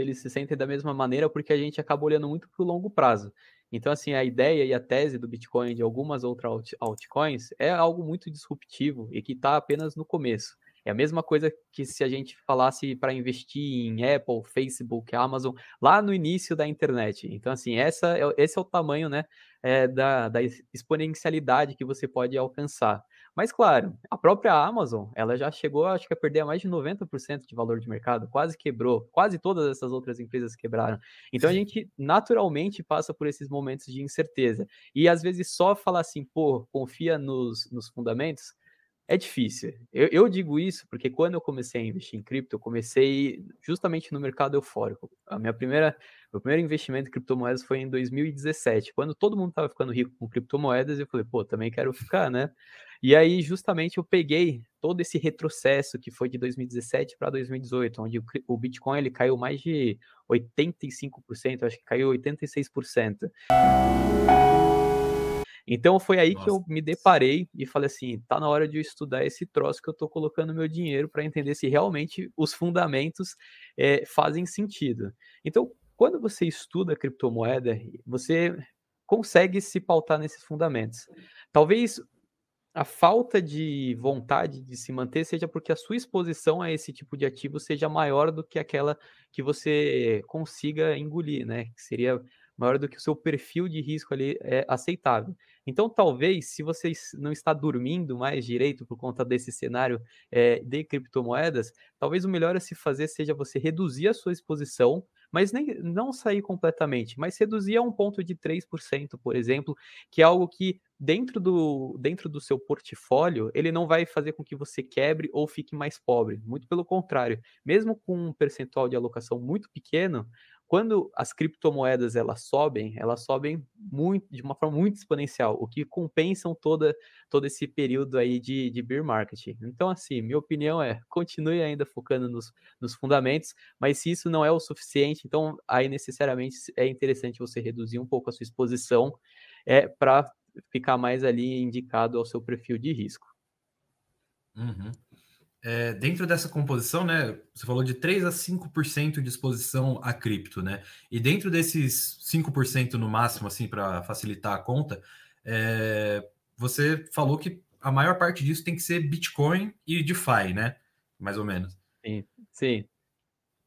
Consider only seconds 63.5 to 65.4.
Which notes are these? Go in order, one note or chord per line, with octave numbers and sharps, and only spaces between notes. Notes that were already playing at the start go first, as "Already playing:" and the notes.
Already playing: C3 E5 F#5
C2
A#2
G#3
C#3 F#5 G#5
E3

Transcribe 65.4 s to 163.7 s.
Então foi aí Nossa. que eu me deparei e falei assim, tá na hora de eu estudar esse troço que eu estou colocando meu dinheiro para entender se realmente os fundamentos é, fazem sentido. Então, quando você estuda criptomoeda, você consegue se pautar nesses fundamentos. Talvez a falta de vontade de se manter seja porque a sua exposição a esse tipo de ativo seja maior do que aquela que você consiga engolir, né? Que seria maior do que o seu perfil de risco ali é aceitável. Então, talvez, se você não está dormindo mais direito por conta desse cenário é, de criptomoedas, talvez o melhor a se fazer seja você reduzir a sua exposição mas nem, não sair completamente, mas reduzir a um ponto de 3%, por exemplo, que é algo que dentro do, dentro do seu portfólio, ele não vai fazer com que você quebre ou fique mais pobre. Muito pelo contrário, mesmo com um percentual de alocação muito pequeno, quando as criptomoedas elas sobem, elas sobem muito, de uma forma muito exponencial, o que compensam toda, todo esse período aí de, de bear market. Então, assim, minha opinião é, continue ainda focando nos, nos fundamentos, mas se isso não é o suficiente, então aí necessariamente é interessante você reduzir um pouco a sua exposição é, para ficar mais ali indicado ao seu perfil de risco. Uhum é, dentro dessa composição, né, você falou de 3 a 5% de exposição a cripto, né? E dentro desses 5% no máximo, assim, para facilitar a conta, é, você falou que a maior parte disso tem que ser Bitcoin e DeFi, né? Mais ou menos. Sim, sim.